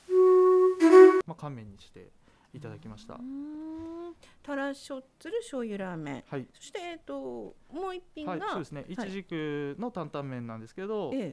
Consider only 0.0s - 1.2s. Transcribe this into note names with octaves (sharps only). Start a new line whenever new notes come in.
F#4
E4
F#4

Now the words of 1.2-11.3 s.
まあ、乾麺にしていただきました。う。ーん。タラショッツル醤油ラーメン。はい。そしてえっともう一品が、はい、そうですね、いちじくの担々麺なんですけど、ええ。